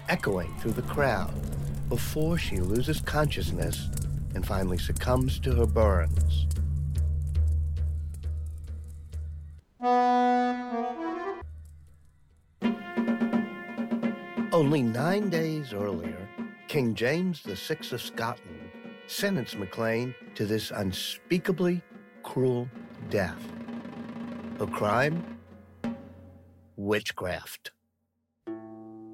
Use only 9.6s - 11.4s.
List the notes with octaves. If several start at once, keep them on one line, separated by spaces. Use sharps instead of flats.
B3
A#3
B3
E4
F#4
F4
G4